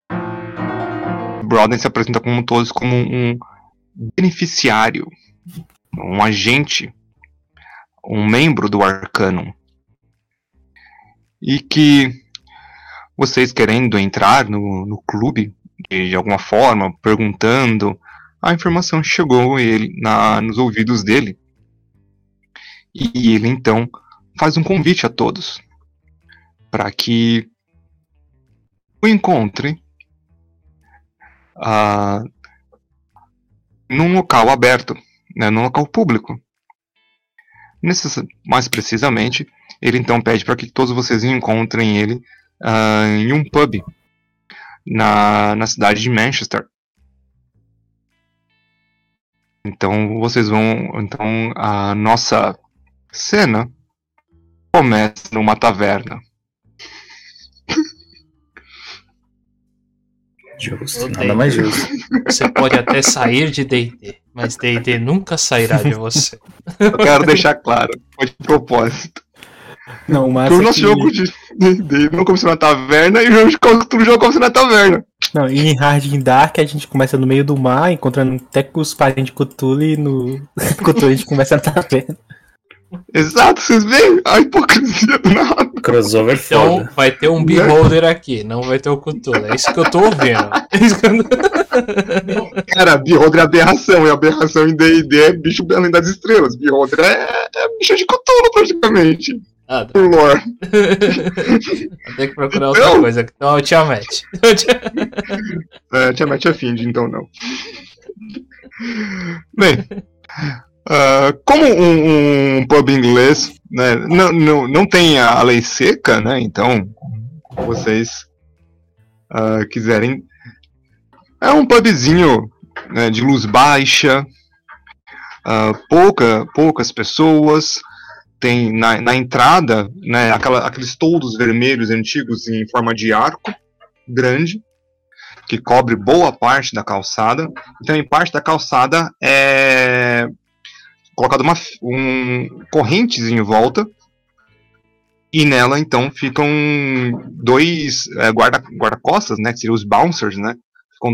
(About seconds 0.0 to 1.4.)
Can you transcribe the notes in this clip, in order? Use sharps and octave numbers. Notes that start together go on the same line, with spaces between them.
A#1 A2 F3
A#1 A2 F3 D#4
F#4
F4
D#4
A1 A2 F3 F4
A#3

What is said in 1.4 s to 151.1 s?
Broden se apresenta como todos como um beneficiário, um agente, um membro do Arcanum. E que vocês querendo entrar no, no clube de, de alguma forma, perguntando a informação chegou ele na, nos ouvidos dele. E ele então faz um convite a todos para que o encontre uh, num local aberto, né, num local público. Nesse, mais precisamente, ele então pede para que todos vocês encontrem ele uh, em um pub na, na cidade de Manchester. Então vocês vão. Então a nossa cena começa numa taverna. Justo, nada mais justo. Você pode até sair de D&D, mas D&D nunca sairá de você. Eu quero deixar claro, foi de propósito. Não, mas. O nosso jogo de D&D não começou na taverna e o jogo de jogo começou na taverna. Não, e em Hard in Dark a gente começa no meio do mar, encontrando até com os parentes de Cthulhu e no Cthulhu a gente começa na taverna. Exato, vocês veem a hipocrisia do nada. Crossover Então foda. vai ter um beholder aqui, não vai ter o Cthulhu. É isso que eu tô ouvindo. É Cara, Beholder é aberração, e aberração em D&D é bicho além das estrelas. Beholder é, é bicho de Cthulhu, praticamente. Ah, Por lore. Vou ter que procurar outra Então- coisa. Então, eu Tiamat. É, Tiamat é Find, então não. Bem, Ah, como um, um pub inglês né, não, não, não tem a lei seca, né? Então, vocês ah, quiserem. É um pubzinho né, de luz baixa, ah, pouca, poucas pessoas. Tem na, na entrada né, aquela, aqueles toldos vermelhos antigos em forma de arco grande, que cobre boa parte da calçada. Então, em parte da calçada é colocado uma um, correntes em volta e nela então ficam dois é, guarda guarda-costas, né, que seriam os bouncers, né? Ficam